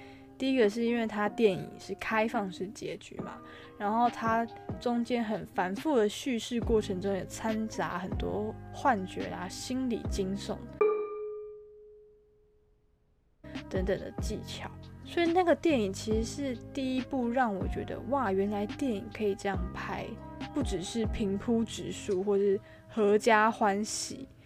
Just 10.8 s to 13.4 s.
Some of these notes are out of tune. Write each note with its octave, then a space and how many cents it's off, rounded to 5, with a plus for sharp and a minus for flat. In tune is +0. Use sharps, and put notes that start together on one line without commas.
G#4 +25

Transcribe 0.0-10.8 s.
第一个是因为它电影是开放式结局嘛，然后它中间很繁复的叙事过程中也掺杂很多幻觉啊、心理惊悚